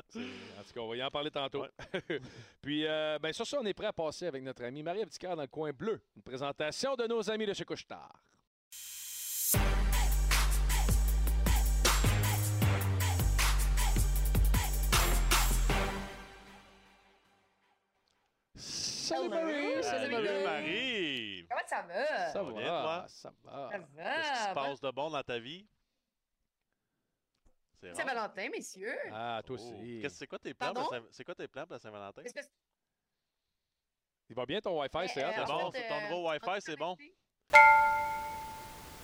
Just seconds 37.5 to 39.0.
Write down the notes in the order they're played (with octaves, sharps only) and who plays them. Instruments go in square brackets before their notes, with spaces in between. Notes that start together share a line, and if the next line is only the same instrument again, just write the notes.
[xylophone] D5 A5 F6 C7 C#7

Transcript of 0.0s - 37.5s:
En tout cas, on va y en parler tantôt. Ouais. Puis, euh, ben, sur ça, on est prêt à passer avec notre ami Marie Abdicar dans le coin bleu. Une présentation de nos amis de chez Couche-Tard. Salut. Marie! Salut, Marie. Comment ça va? Ça va bien, toi? ça va. Ça va. Qu'est-ce qui se passe de bon dans ta vie? C'est. Saint-Valentin, messieurs. Ah, toi Oh. aussi. Qu'est-ce- C'est quoi tes plans pour Pardon? Saint- C'est quoi tes plans pour la Saint-Valentin? Il va bien ton Wi-Fi, c'est bon, c'est ton nouveau Wi-Fi, c'est bon?